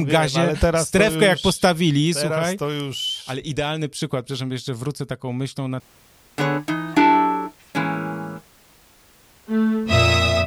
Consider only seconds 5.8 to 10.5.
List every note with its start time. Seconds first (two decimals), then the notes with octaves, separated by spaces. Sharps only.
6.38 D3 B3 G#4 C#5
6.68 E3 D#4
6.96 F#3 D4 E4 F#4 G4 A4
7.75 A2 E3 G#3 A#3 C#4
9.48 A3
9.87 F2 A#2 E5 D#6